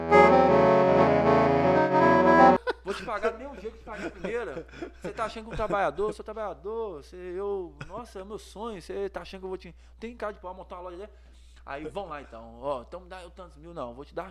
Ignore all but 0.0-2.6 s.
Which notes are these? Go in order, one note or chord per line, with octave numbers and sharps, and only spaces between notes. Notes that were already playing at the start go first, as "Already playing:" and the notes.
Already playing: E2
F#3 G#4
A3
C4
C#3 A3
E2 G#3
A3
G#3
C#3 A3
F#3
D#4
D#4
E2 E4
E4
F#3 C4